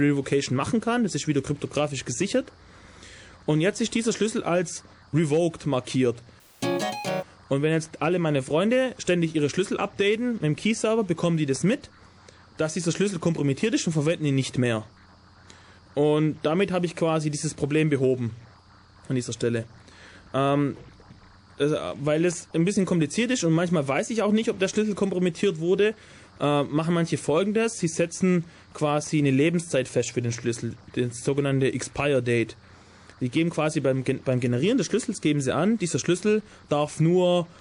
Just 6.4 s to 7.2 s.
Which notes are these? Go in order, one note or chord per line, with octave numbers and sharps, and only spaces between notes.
C3 F3 C#4
G3 G#3 C#5 D#5 F#5
G#5
D#3 F#3 G3